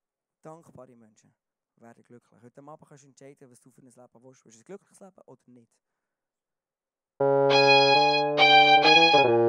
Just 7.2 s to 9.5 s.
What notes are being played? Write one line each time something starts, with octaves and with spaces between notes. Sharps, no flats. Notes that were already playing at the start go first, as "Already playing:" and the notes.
Already playing: C#3
G#5
D3
G5
D3
D#3 G#5
E3
D3
C#3
B2
A#2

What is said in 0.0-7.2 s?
dankbare Menschen werden glücklich. Heute Abend kannst du entscheiden, was du für ein Leben willst. Willst du ein glückliches Leben oder nicht?